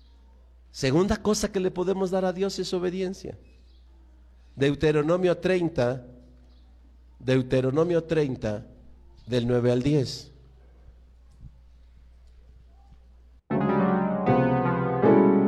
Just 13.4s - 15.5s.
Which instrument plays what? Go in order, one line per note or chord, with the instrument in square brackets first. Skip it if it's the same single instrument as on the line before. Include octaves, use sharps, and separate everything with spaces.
[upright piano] D2 C#3 F#3 [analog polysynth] A3
[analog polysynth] G#3
G3
F#3
G3
[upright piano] C#2 C3 F3 [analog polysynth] B3
[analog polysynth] F3
[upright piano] B2 G#3 C#4 E4 A4 [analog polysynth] G3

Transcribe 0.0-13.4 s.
Segunda cosa que le podemos dar a Dios es obediencia. Deuteronomio 30, Deuteronomio 30, del 9 al 10.